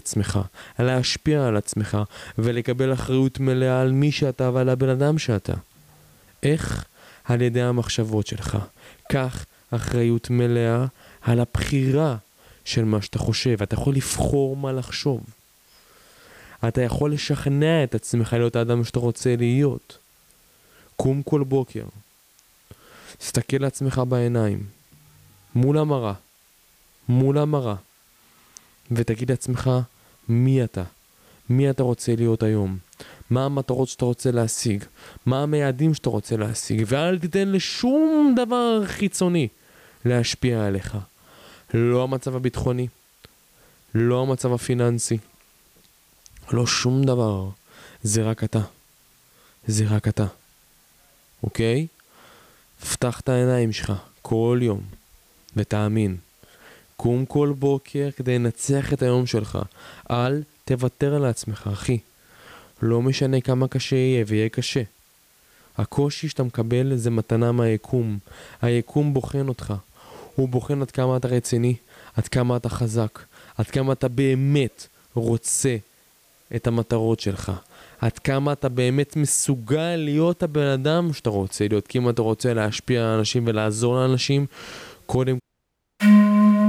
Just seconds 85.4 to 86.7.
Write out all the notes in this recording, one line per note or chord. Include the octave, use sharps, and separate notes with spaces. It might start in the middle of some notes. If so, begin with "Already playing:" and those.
G#3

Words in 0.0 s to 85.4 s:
עצמך, להשפיע על עצמך ולקבל אחריות מלאה על מי שאתה ועל הבן אדם שאתה. איך? על ידי המחשבות שלך. קח אחריות מלאה על הבחירה של מה שאתה חושב. אתה יכול לבחור מה לחשוב. אתה יכול לשכנע את עצמך להיות האדם שאתה רוצה להיות. קום כל בוקר. תסתכל לעצמך בעיניים. מול המראה. מול המראה. ותגיד לעצמך מי אתה, מי אתה רוצה להיות היום, מה המטרות שאתה רוצה להשיג, מה המייעדים שאתה רוצה להשיג, ואל תיתן לשום דבר חיצוני להשפיע עליך. לא המצב הביטחוני, לא המצב הפיננסי, לא שום דבר, זה רק אתה. זה רק אתה, אוקיי? פתח את העיניים שלך כל יום ותאמין. קום כל בוקר כדי לנצח את היום שלך. אל תוותר על עצמך, אחי. לא משנה כמה קשה יהיה, ויהיה קשה. הקושי שאתה מקבל זה מתנה מהיקום. היקום בוחן אותך. הוא בוחן עד כמה אתה רציני, עד כמה אתה חזק, עד כמה אתה באמת רוצה את המטרות שלך. עד כמה אתה באמת מסוגל להיות הבן אדם שאתה רוצה להיות. כי אם אתה רוצה להשפיע על אנשים ולעזור לאנשים, קודם